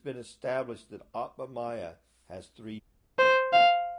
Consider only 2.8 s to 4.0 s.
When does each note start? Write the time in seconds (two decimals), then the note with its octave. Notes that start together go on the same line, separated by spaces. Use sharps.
3.19 C5
3.53 F5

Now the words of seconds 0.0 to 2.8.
been established that Atma Maya has three